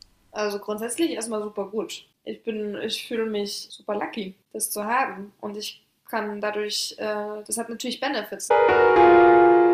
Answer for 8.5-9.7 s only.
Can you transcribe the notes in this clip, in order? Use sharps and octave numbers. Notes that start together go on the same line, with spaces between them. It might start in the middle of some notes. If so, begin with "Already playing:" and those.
Already playing: G#4 A#4 B4 D5
F#4 A#4
F4 G#4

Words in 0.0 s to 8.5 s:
Also grundsätzlich erstmal super gut. Ich bin, ich fühle mich super lucky, das zu haben. Und ich kann dadurch, äh, das hat natürlich Benefits.